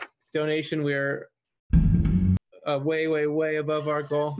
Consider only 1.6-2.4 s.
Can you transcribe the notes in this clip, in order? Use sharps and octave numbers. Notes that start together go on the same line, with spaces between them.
E3
G2
E2
F#2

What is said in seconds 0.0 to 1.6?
donation we're